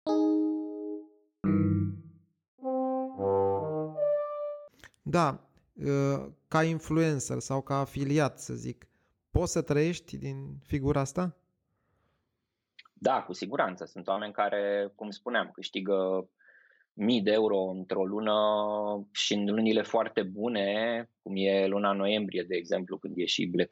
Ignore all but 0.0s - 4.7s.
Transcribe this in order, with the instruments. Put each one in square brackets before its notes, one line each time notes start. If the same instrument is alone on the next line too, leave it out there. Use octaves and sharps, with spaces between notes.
[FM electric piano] D#4 G#4
G2 D#3 E3
[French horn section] C4
G2
D#3
D5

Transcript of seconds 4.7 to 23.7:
Da, ă, ca influencer sau ca afiliat, să zic, poți să trăiești din figura asta? Da, cu siguranță. Sunt oameni care, cum spuneam, câștigă mii de euro într-o lună și în lunile foarte bune, cum e luna noiembrie, de exemplu, când e și Black